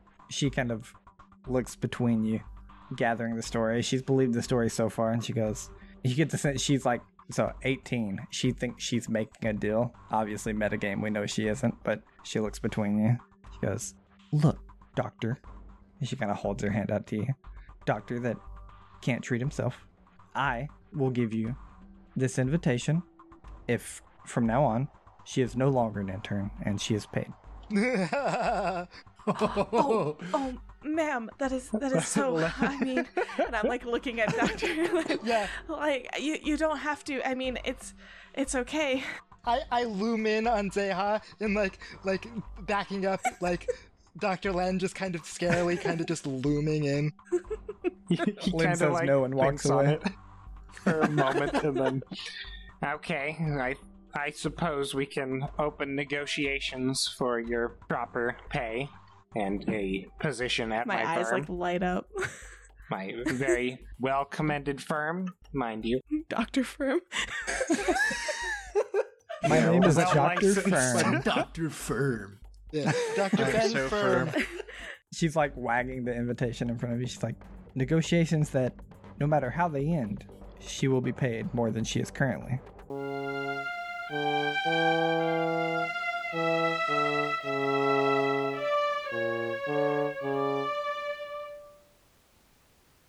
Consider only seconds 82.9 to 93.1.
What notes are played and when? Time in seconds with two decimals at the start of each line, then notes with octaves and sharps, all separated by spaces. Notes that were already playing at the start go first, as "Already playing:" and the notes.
Already playing: C#3
83.00 F5
84.11 D3 G5
84.67 E3
85.22 F5
86.34 E3 E5
86.89 D3
87.45 C#3 E5
88.56 D5
89.12 A#2 C#5
89.68 D3
90.22 C#3 D5